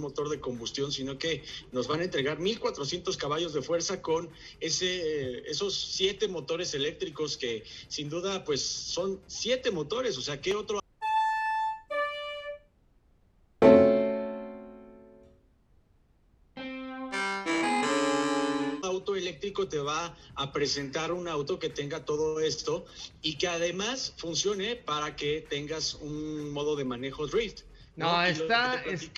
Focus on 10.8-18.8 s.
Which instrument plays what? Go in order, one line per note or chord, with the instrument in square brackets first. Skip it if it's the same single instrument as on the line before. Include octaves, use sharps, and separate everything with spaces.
[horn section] A5
D5
[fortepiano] A3 C4 C#4 F4 F#4 A4
[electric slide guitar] C4
[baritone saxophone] G3
[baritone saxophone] E3 [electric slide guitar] E4 A#4
[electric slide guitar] B3 C4 [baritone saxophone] G#4
[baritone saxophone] D3 [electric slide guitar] C#4 G#4 C#5